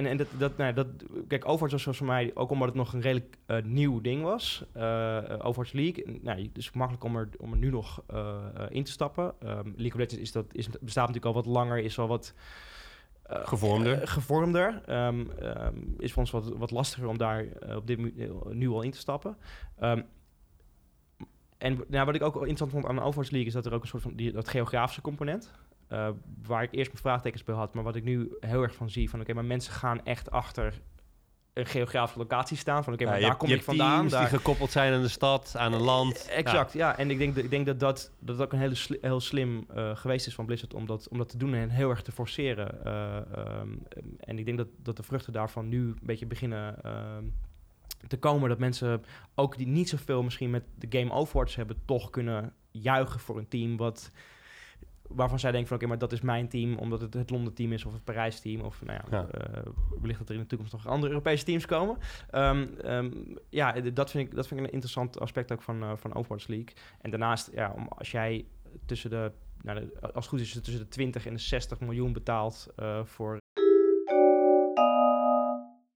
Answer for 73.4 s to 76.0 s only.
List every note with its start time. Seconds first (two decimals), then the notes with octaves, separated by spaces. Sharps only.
73.57 E4 G4 G#4
74.07 D4 F#4 C#5 D5 G5
74.77 B3 D5 D#5 F5 G#5 D#6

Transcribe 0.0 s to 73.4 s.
en, en dat, dat, nou, dat, kijk, Overwatch was voor mij, ook omdat het nog een redelijk uh, nieuw ding was, uh, Overwatch League. Nou, het is makkelijk om er, om er nu nog uh, in te stappen. Um, League of Legends is dat, is, bestaat natuurlijk al wat langer, is al wat... Uh, gevormder. Uh, gevormder. Um, um, is voor ons wat, wat lastiger om daar uh, op dit nu al in te stappen. Um, en nou, wat ik ook interessant vond aan de Overwatch League... is dat er ook een soort van die, dat geografische component... Uh, waar ik eerst mijn vraagtekens bij had... maar wat ik nu heel erg van zie... van oké, maar mensen gaan echt achter een geografische locatie staan. Van oké, okay, maar daar kom ik vandaan. Daar... die gekoppeld zijn aan de stad, aan een land. Exact, ja. En ik denk, ik denk dat, dat dat ook een hele sli heel slim uh, geweest is van Blizzard om dat, om dat te doen en heel erg te forceren. Uh, um, en ik denk dat, dat de vruchten daarvan nu een beetje beginnen ehm, te komen dat mensen ook die niet zoveel misschien met de game Overwatch hebben, toch kunnen juichen voor een team wat waarvan zij denken van oké, maar dat is mijn team, omdat het het Londen team is of het Parijs team. Of nou ja, ja. Uh, wellicht dat er in de toekomst nog andere Europese teams komen. Um, um, ja, dat vind, ik, dat vind ik een interessant aspect ook van, uh, van Overwatch League. En daarnaast, ja, om, als jij tussen de nou, als het goed is, tussen de 20 en de 60 miljoen betaald uh, voor